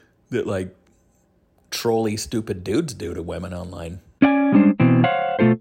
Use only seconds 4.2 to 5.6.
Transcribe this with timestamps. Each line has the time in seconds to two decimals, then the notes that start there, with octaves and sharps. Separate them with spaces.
4.22 C#4 D5 F#5 G#5
4.52 G3 G#3 C#4 D4 C5
4.80 B2 E3 C4
5.04 C5 C#5 F5 F#5
5.39 B2 A3 F4 A4 C5